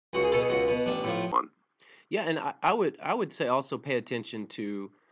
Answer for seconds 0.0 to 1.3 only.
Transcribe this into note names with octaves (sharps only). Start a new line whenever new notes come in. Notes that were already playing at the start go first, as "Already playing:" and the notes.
C#2 F#4
G#4
B2 A4
G#4
C#2 F#4
B2
A1 D4
A2 F3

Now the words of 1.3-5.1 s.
on. Yeah, and I, I would I would say also pay attention to